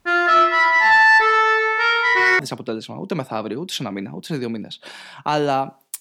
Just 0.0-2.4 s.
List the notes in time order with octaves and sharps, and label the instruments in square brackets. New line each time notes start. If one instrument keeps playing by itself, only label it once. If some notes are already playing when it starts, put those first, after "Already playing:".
[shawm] F4
E5
B5
A5
A4
A#4
B5
F#4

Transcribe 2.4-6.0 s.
δεις αποτέλεσμα. Ούτε μεθαύριο, ούτε σε ένα μήνα, ούτε σε δύο μήνες. Αλλά